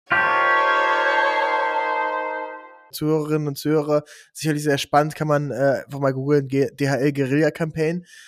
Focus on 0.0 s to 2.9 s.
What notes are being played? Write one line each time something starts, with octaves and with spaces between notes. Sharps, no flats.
D#4 F4 G4 A#4 C5 C#5 A5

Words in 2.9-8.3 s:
Zuhörerinnen und Zuhörer. Sicherlich sehr spannend, kann man äh, einfach mal googeln, DHL Guerilla Campaign.